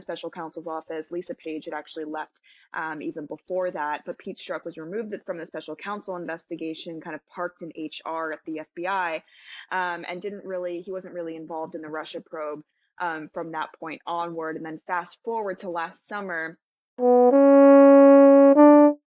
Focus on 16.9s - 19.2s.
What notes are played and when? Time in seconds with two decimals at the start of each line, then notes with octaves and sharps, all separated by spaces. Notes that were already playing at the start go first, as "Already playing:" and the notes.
17.01 B3
17.32 C#4
18.55 D4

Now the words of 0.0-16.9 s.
special counsel's office, Lisa Page had actually left um, even before that, but Pete Strzok was removed from the special counsel investigation, kind of parked in HR at the FBI, um, and didn't really, he wasn't really involved in the Russia probe um, from that point onward. And then fast forward to last summer,